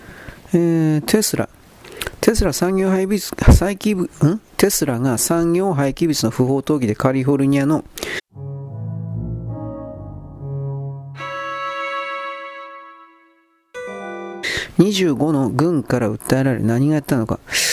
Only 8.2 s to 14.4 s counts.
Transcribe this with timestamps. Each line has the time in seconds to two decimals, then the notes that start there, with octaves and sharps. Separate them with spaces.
8.31 G2 C#3
8.65 A2 E3
9.10 A#1
9.49 C#4 D#4
9.90 G1 F2
10.36 C#3
11.15 E4 C#5
13.75 B4 D6 F#6
13.87 G3 A4 D#5 F5 D6
14.01 F4 G5